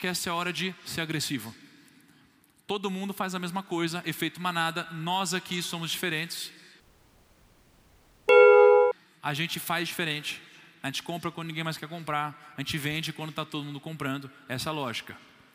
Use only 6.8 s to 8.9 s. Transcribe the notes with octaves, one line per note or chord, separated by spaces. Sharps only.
G#4 B4